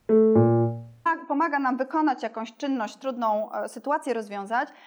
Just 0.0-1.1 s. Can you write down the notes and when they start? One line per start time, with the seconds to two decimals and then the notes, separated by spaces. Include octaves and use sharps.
0.09 A3
0.35 A#2